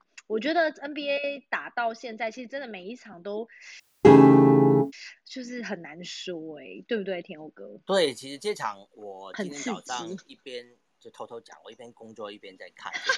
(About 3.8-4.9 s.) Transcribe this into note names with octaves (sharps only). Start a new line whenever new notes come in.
C#3 E3 A3 D#4 G4 G#4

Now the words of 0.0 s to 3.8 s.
我觉得 NBA 打到现在，其实真的每一场都